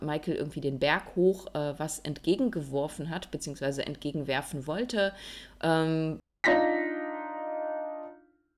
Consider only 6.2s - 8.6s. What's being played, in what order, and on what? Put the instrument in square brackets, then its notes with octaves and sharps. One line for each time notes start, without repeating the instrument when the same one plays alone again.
[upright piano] D4 D#4 F4 A#6 B6